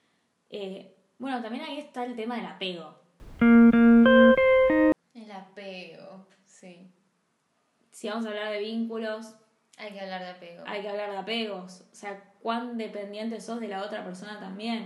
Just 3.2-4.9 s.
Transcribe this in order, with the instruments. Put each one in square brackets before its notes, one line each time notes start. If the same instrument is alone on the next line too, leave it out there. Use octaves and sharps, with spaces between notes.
[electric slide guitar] A#3
A#3
C5
C5
D#4